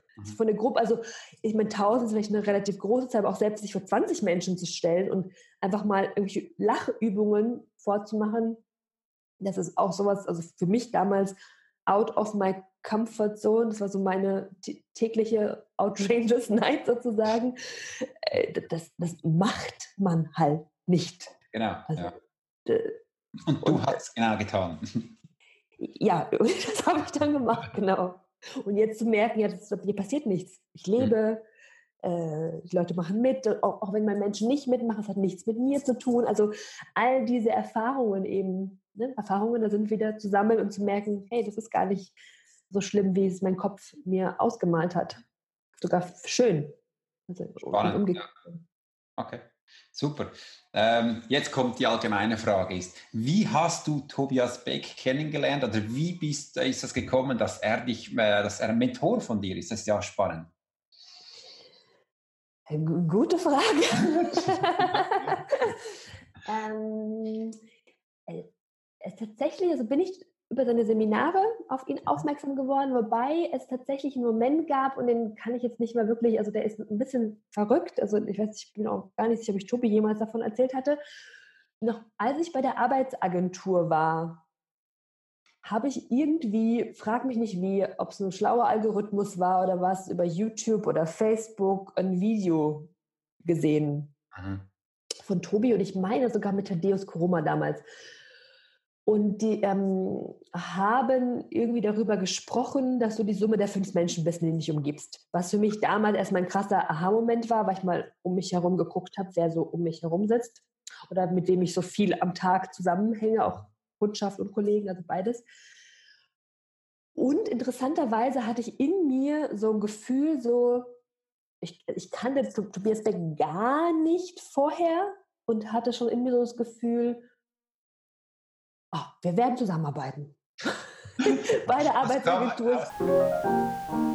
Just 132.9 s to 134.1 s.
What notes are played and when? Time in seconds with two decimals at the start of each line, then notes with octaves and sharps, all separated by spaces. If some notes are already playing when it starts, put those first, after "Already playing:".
Already playing: G#5
133.00 C3 F3 C4
133.07 C#5
133.20 D#5
133.32 F5
133.44 C3 F3 A#3 G5
133.88 D#3 A#3